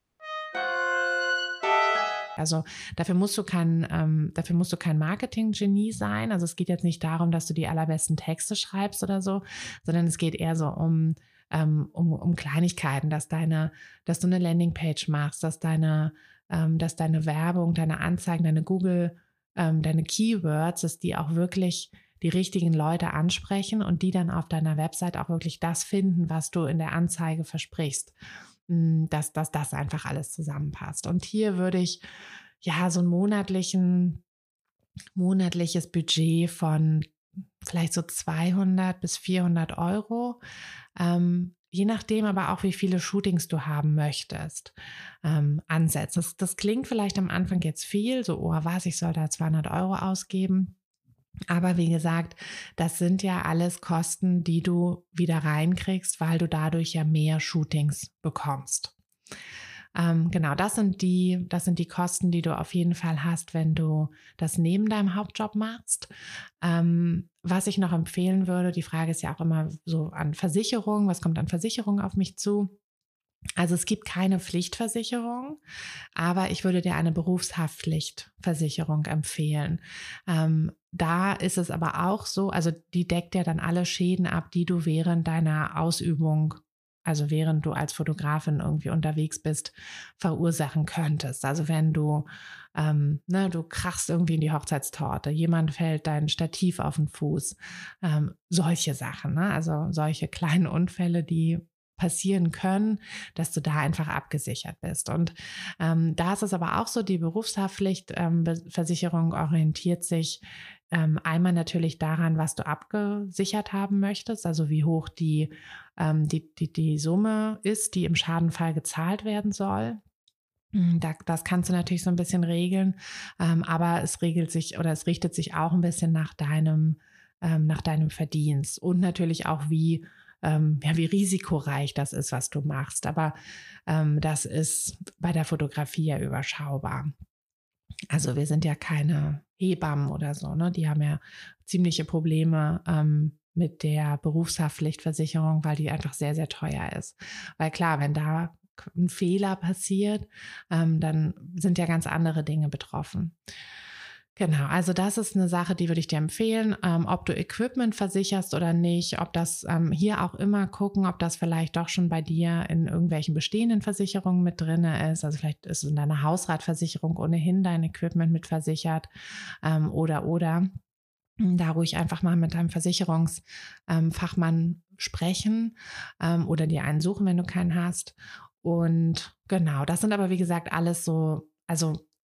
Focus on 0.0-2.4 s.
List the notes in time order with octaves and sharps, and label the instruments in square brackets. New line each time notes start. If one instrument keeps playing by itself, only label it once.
[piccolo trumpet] D#5
[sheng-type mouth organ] F4 C5 [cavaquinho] F#5 C#6 [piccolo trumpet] F#6
[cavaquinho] G4 A4 [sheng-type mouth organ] D#5 F#5 [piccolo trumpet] E5
[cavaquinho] G#5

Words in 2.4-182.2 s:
Also dafür musst du kein, ähm, dafür musst du kein Marketing-Genie sein. Also es geht jetzt nicht darum, dass du die allerbesten Texte schreibst oder so, sondern es geht eher so um, ähm, um, um Kleinigkeiten, dass deine, dass du eine Landingpage machst, dass deine, ähm, dass deine Werbung, deine Anzeigen, deine Google, ähm, deine Keywords, dass die auch wirklich die richtigen Leute ansprechen und die dann auf deiner Website auch wirklich das finden, was du in der Anzeige versprichst, mm, dass, dass das einfach alles zusammenpasst. Und hier würde ich ja so ein monatlichen, monatliches Budget von vielleicht so 200 bis 400 Euro ähm, je nachdem aber auch, wie viele Shootings du haben möchtest, ähm, ansetzen. Das, das klingt vielleicht am Anfang jetzt viel, so, oh was, ich soll da 200 Euro ausgeben. Aber wie gesagt, das sind ja alles Kosten, die du wieder reinkriegst, weil du dadurch ja mehr Shootings bekommst. Ähm, genau, das sind die, das sind die Kosten, die du auf jeden Fall hast, wenn du das neben deinem Hauptjob machst. Ähm, was ich noch empfehlen würde, die Frage ist ja auch immer so an Versicherung, was kommt an Versicherung auf mich zu? Also es gibt keine Pflichtversicherung, aber ich würde dir eine Berufshaftpflichtversicherung empfehlen. Ähm, da ist es aber auch so, also die deckt ja dann alle Schäden ab, die du während deiner Ausübung also während du als Fotografin irgendwie unterwegs bist, verursachen könntest. Also wenn du, ähm, ne, du krachst irgendwie in die Hochzeitstorte, jemand fällt dein Stativ auf den Fuß, ähm, solche Sachen, ne? also solche kleinen Unfälle, die passieren können, dass du da einfach abgesichert bist. Und ähm, da ist es aber auch so, die Berufshaftpflichtversicherung ähm, orientiert sich ähm, einmal natürlich daran, was du abgesichert haben möchtest, also wie hoch die, ähm, die, die, die Summe ist, die im Schadenfall gezahlt werden soll. Hm, das kannst du natürlich so ein bisschen regeln, ähm, aber es regelt sich oder es richtet sich auch ein bisschen nach deinem, ähm, nach deinem Verdienst und natürlich auch wie ähm, ja, wie risikoreich das ist, was du machst. Aber ähm, das ist bei der Fotografie ja überschaubar. Also wir sind ja keine Hebammen oder so, ne? Die haben ja ziemliche Probleme ähm, mit der Berufshaftpflichtversicherung, weil die einfach sehr, sehr teuer ist. Weil klar, wenn da ein Fehler passiert, ähm, dann sind ja ganz andere Dinge betroffen. Genau, also das ist eine Sache, die würde ich dir empfehlen, ähm, ob du Equipment versicherst oder nicht, ob das ähm, hier auch immer gucken, ob das vielleicht doch schon bei dir in irgendwelchen bestehenden Versicherungen mit drinne ist. Also vielleicht ist in deiner Hausratversicherung ohnehin dein Equipment mit versichert ähm, oder oder da ruhig einfach mal mit deinem Versicherungsfachmann ähm, sprechen ähm, oder dir einen suchen, wenn du keinen hast. Und genau, das sind aber wie gesagt alles so, also